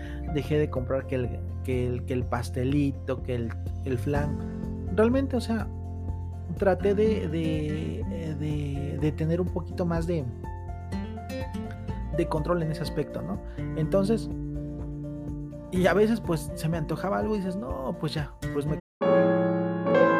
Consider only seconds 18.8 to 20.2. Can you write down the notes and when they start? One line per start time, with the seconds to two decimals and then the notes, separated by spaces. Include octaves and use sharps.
19.01 A2 F3 G#3 C#5
19.85 E3 A3 C#4 C#5
19.95 C5
20.03 B4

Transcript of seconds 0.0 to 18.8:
Dejé de comprar que el, que el, pastelito, que el, el, flan. Realmente, o sea, traté de, de, de, tener un poquito más de, de control en ese aspecto, ¿no? Entonces, y a veces pues se me antojaba algo y dices, no, pues ya, pues me